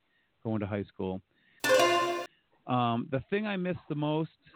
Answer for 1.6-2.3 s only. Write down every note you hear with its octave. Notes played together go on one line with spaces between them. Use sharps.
D4
C5
D5
F4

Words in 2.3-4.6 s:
Um, the thing I miss the most,